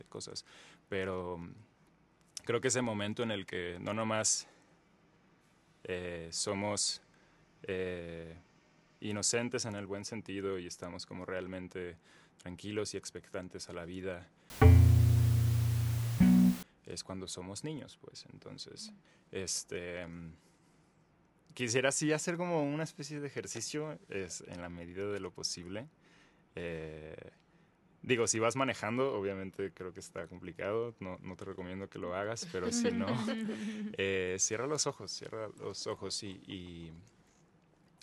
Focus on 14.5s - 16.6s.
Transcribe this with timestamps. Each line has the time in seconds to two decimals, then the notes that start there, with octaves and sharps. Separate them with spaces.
14.62 F2 A#2
16.20 F#3 B3